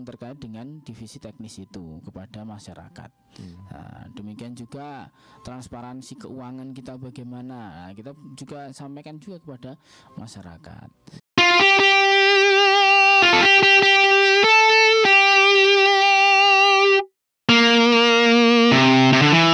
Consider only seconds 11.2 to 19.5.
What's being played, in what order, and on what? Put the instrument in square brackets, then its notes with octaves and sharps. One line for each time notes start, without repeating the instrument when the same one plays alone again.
[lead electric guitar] F4
G4
G4
F4
A4
G4
G4
G4
A4
G4
A#3
C3
C3
D3
E3